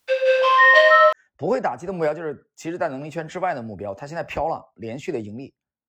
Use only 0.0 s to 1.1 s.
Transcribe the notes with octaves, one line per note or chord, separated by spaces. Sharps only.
C5
C5
C6
A#6
D#5
E6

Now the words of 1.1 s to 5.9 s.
不会打击的目标就是，其实，在能力圈之外的目标。他现在飘了，连续的盈利，